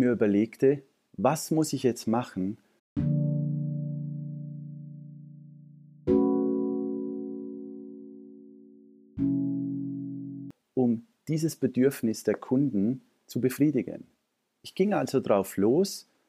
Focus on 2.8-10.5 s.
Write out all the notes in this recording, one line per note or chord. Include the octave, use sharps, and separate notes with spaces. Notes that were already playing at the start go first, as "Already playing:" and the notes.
D3 F3 A#3 D4
A3 C#4 F#4 B4
C3 F3 A3 C#4 E4